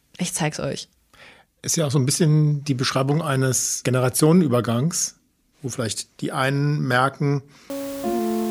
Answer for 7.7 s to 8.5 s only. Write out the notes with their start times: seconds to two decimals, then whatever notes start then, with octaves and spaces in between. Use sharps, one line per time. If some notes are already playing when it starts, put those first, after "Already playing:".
Already playing: C#4
8.04 A3 F4
8.11 A#3
8.19 A3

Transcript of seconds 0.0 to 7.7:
Ich zeig's euch. Ist ja auch so ein bisschen die Beschreibung eines Generationenübergangs, wo vielleicht die einen merken,